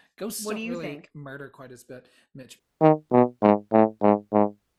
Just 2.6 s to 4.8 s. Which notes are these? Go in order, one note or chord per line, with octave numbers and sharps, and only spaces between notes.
D#3
B2
G#2
A2
G#2
G#2